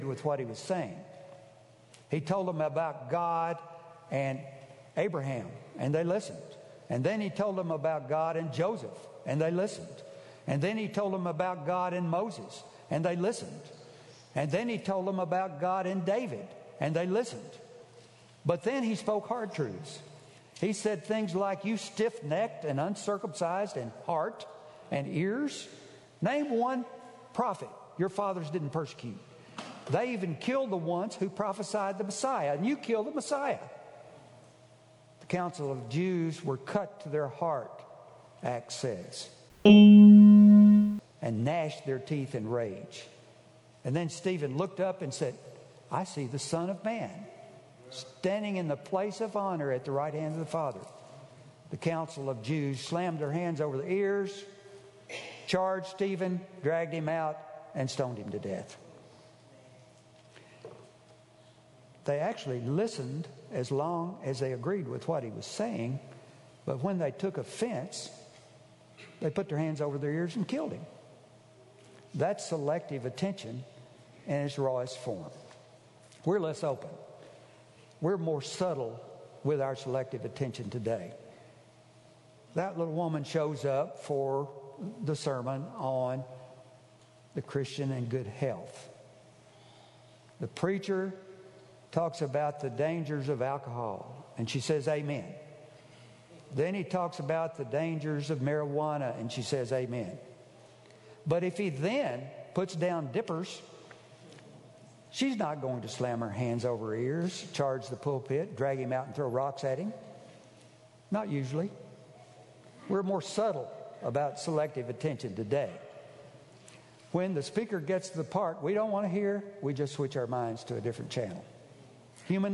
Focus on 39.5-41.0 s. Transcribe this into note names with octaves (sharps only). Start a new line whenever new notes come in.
G#3